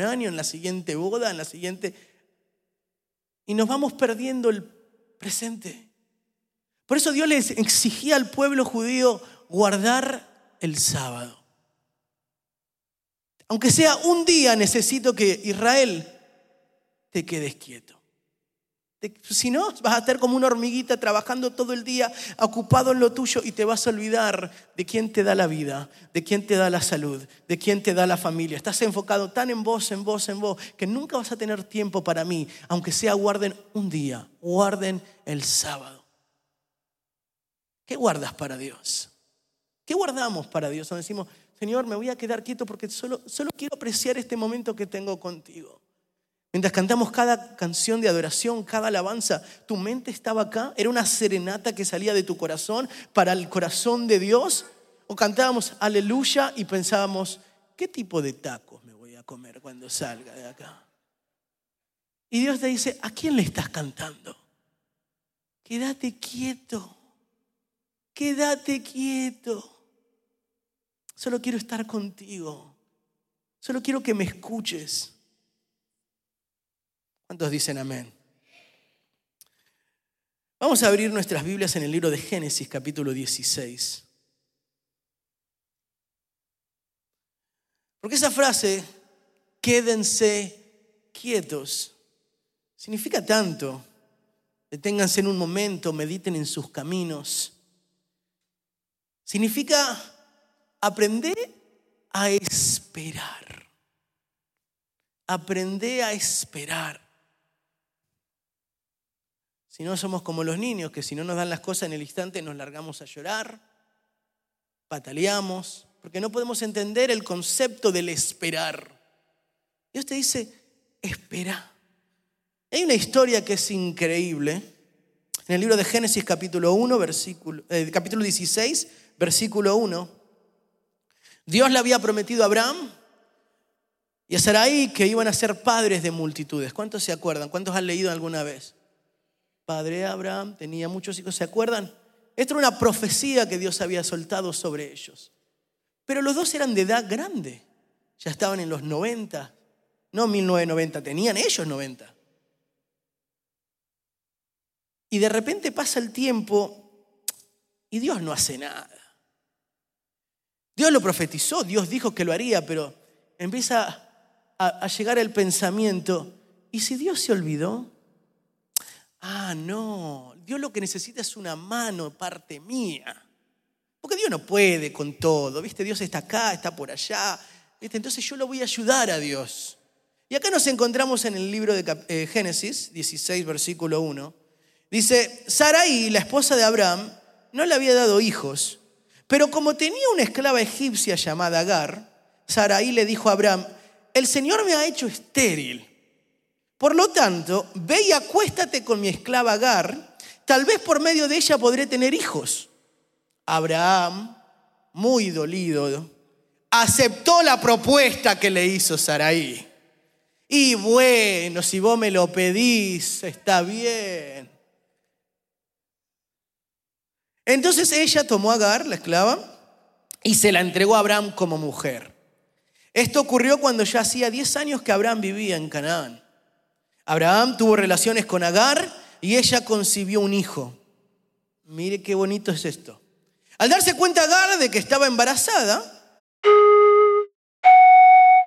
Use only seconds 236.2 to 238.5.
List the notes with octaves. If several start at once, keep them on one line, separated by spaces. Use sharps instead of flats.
G#4
F#5